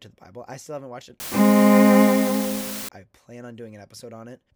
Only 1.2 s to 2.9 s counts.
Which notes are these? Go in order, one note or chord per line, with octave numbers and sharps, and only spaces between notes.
G#3 C4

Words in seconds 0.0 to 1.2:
to the Bible. I still haven't watched it.